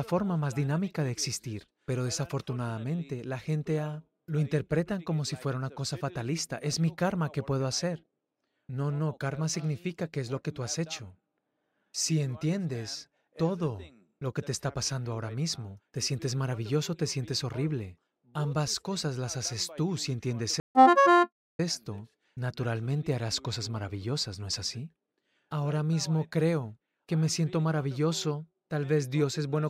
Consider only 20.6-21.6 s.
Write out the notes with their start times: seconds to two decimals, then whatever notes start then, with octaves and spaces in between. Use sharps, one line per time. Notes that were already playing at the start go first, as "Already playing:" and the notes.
20.77 C4
20.87 F4
20.96 C#5
21.06 F4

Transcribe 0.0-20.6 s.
forma más dinámica de existir, pero desafortunadamente la gente lo interpretan como si fuera una cosa fatalista. Es mi karma que puedo hacer. No, no, karma significa que es lo que tú has hecho. Si entiendes todo lo que te está pasando ahora mismo, te sientes maravilloso, te sientes horrible. Ambas cosas las haces tú. Si entiendes